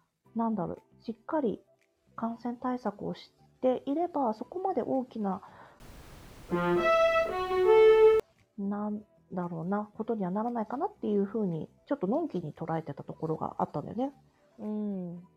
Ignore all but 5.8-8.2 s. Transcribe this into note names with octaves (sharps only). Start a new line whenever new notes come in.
F3
E5
F#4
A4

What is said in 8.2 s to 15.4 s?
なんだろうな、ことにはならないかなっていうふうに、ちょっとのんきに捉えてたところがあったんだよね。うん。